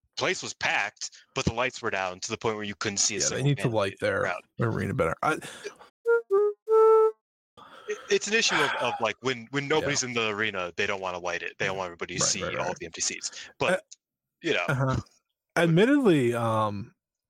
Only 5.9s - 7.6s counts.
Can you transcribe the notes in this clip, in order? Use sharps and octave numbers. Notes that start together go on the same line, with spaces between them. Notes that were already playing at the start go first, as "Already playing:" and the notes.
A#4
G4
G#4
A4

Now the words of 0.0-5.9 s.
place was packed, but the lights were down to the point where you couldn't see a Yeah, they need to light their crowd. arena better. I,